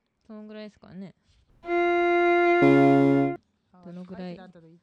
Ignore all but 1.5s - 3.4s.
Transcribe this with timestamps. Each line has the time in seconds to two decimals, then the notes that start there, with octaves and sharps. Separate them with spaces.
1.66 F4
2.62 C#3